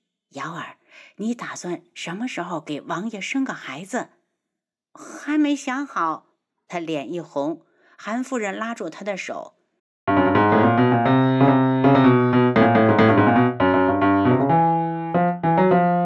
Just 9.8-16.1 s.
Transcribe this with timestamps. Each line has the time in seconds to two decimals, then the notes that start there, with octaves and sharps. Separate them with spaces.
10.07 G2
10.17 F#2
10.26 G2
10.35 G#2
10.52 A2
10.63 A#2
10.77 B2
10.92 A#2
11.05 C3
11.41 C#3
11.48 C3
11.84 C#3
11.95 C3
12.04 B2
12.33 B2
12.56 A2
12.61 A#2
12.75 A2
12.89 G#2
12.99 A2
13.08 G2
13.17 G#2
13.27 A#2
13.36 B2
13.60 F#2
13.74 F#2
13.88 G2
14.01 G2
14.25 B2
14.31 C3
14.40 C#3
14.49 E3
15.14 F3
15.43 E3
15.57 F#3
15.71 F3